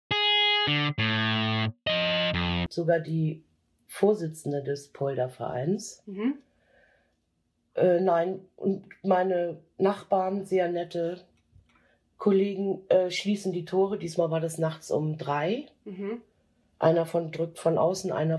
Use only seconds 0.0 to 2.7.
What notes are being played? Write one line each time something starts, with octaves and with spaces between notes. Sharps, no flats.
G#4
D3
A2
F3 D#5
F2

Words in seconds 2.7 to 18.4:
sogar die Vorsitzende des Poldervereins. Mhm. Äh, nein, und meine Nachbarn, sehr nette Kollegen, äh, schließen die Tore. Diesmal war das nachts um drei. Mhm. Einer von drückt von außen, einer